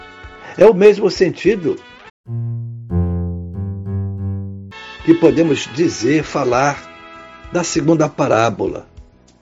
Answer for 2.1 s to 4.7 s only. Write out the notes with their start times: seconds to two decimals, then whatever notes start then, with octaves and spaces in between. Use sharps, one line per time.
2.27 A#2
2.90 F2
3.54 G2
3.86 G2
4.18 G2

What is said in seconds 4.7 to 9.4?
que podemos dizer, falar da segunda parábola.